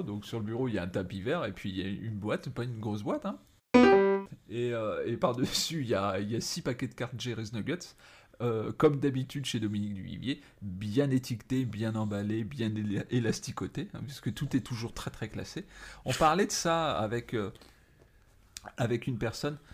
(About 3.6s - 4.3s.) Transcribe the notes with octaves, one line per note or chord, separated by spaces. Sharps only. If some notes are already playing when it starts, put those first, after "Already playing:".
B3
G4
G3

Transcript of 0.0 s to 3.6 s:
donc sur le bureau il y a un tapis vert et puis il y a une boîte, pas une grosse boîte, hein.